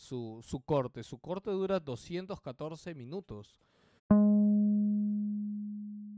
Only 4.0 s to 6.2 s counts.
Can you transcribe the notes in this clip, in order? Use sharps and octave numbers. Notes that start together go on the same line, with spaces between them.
G#3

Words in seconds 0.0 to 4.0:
su, su corte. Su corte dura 214 minutos,